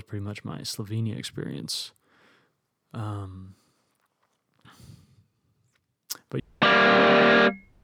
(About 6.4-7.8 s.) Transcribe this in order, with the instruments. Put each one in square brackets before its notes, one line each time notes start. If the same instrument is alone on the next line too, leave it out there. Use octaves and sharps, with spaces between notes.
[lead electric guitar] G3 A#3